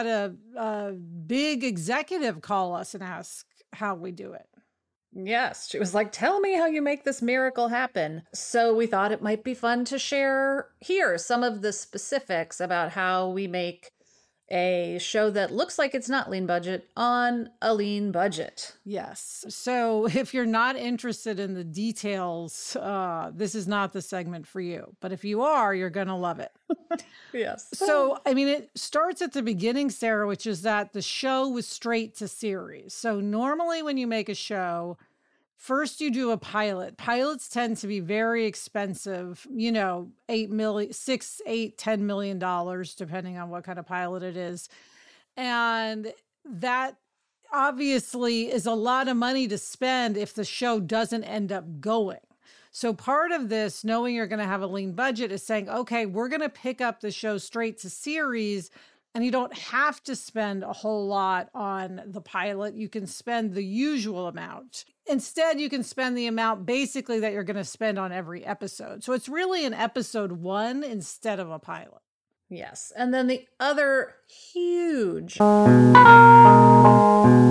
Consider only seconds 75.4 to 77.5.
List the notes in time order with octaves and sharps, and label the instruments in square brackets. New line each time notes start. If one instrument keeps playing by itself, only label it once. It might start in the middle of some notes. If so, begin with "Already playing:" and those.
Already playing: [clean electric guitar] G#3
B2
B4
B2 A#4
G#3
G#3
B2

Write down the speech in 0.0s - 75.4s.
a, a big executive call us and ask how we do it. Yes, she was like, Tell me how you make this miracle happen. So we thought it might be fun to share here some of the specifics about how we make a show that looks like it's not lean budget on a lean budget. Yes. So if you're not interested in the details, uh, this is not the segment for you. But if you are, you're going to love it. yes. So, I mean, it starts at the beginning, Sarah, which is that the show was straight to series. So normally when you make a show, First, you do a pilot. Pilots tend to be very expensive, you know, eight million, six, eight, ten million dollars, depending on what kind of pilot it is. And that obviously is a lot of money to spend if the show doesn't end up going. So, part of this, knowing you're going to have a lean budget, is saying, okay, we're going to pick up the show straight to series and you don't have to spend a whole lot on the pilot. You can spend the usual amount. Instead, you can spend the amount basically that you're going to spend on every episode. So it's really an episode one instead of a pilot. Yes. And then the other huge,